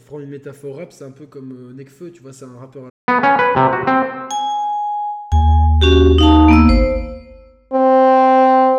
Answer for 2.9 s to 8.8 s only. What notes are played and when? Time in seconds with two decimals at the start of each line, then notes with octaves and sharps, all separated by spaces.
3.08 B3
3.23 C#4
3.39 B4
3.56 C3
3.73 F#4
3.87 C4
4.31 G#5
5.32 D#2 G#5
5.81 C#4 F#4 G4
6.18 D#4 F5 A5
6.48 A#3 B3 E6
6.69 G#1 C5
7.74 C4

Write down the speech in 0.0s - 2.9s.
prendre une métaphore rap, c'est un peu comme Nekfeu, tu vois, c'est un rappeur à